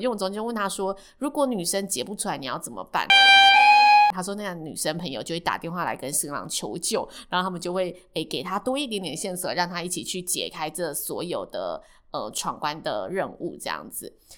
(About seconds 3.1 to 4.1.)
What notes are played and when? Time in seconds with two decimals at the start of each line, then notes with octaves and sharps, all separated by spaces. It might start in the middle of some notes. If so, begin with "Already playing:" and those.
Already playing: G5
3.57 G#5